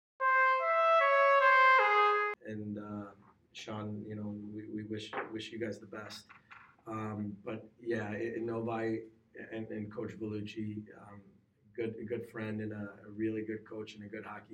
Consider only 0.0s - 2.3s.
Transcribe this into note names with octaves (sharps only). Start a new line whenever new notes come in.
C5
E5
C#5
C5
G#4